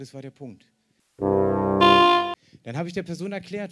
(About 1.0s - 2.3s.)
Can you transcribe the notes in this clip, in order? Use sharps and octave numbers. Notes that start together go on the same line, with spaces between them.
C2 G2
F4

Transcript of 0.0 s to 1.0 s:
das war der Punkt.